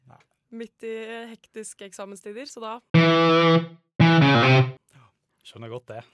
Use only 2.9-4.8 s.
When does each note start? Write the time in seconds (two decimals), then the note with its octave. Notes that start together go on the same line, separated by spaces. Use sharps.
2.95 E3
4.01 E3
4.22 C#3
4.35 A#2
4.43 C3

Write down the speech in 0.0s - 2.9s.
Nei. Midt i hektiske eksamenstider, så da